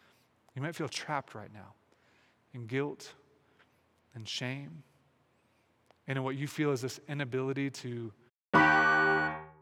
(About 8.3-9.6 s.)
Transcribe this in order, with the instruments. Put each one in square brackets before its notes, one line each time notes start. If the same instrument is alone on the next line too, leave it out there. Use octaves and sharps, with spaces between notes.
[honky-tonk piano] D#2 D#3 B5 [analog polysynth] G4 [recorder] F#6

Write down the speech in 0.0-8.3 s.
You might feel trapped right now in guilt and shame. And in what you feel is this inability to